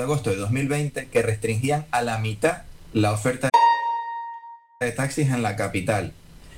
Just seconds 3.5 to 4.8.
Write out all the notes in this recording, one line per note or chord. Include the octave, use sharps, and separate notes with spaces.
A#5